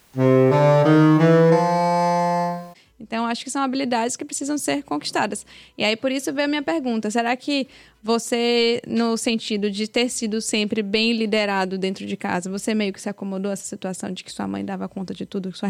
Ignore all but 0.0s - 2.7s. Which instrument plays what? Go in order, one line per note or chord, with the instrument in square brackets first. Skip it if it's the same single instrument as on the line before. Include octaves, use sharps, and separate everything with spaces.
[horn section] C3
D3
D#3
E3
F3